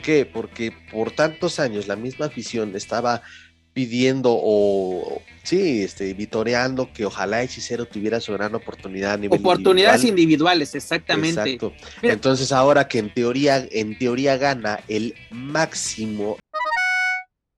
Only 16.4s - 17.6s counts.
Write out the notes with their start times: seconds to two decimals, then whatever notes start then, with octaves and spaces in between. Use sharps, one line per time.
16.54 D#5
16.60 B5
16.65 D#5
16.71 A#5
16.77 F#5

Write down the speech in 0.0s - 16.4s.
qué? Porque por tantos años la misma afición estaba pidiendo o sí, este, vitoreando que ojalá Hechicero tuviera su gran oportunidad a nivel Oportunidades individuales, exactamente. Entonces ahora que en teoría, en teoría gana el máximo,